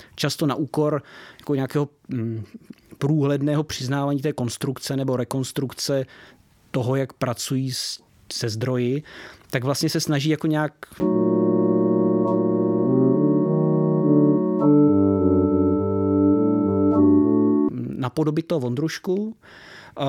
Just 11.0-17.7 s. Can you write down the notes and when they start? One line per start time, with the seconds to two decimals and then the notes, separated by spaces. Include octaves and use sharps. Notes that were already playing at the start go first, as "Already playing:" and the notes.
Already playing: F#3 A3 D#4 F#4
11.12 A#2
12.28 F#3 A3 D#4 F#4
12.86 C3
13.16 D3
13.44 D#3
14.02 D3
14.60 D3 G3 D4 A4
14.89 G2
15.18 F#2
15.47 F#2
15.75 G2
16.34 A2
16.63 G2
16.92 G2 A3 D4 F#4
17.21 A2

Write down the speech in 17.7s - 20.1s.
napodobit toho Vondrušku,